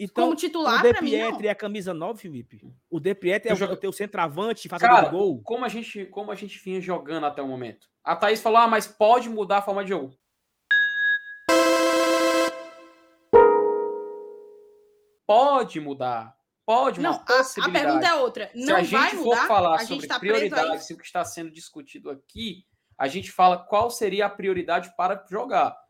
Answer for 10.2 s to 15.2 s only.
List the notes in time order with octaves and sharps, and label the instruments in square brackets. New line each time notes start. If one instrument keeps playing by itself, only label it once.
[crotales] G#6
[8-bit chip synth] E4 C5 E5
[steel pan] G#4 A#4 B4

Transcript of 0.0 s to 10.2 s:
então Como o titular, De pra mim, não. Pietri é a camisa 9, Felipe. O De Pietri é o, jogo- o teu centroavante, fazedor Cara, de gol. como a gente, como a gente vinha jogando até o momento. A Thaís falou: "Ah, mas pode mudar a forma de jogo".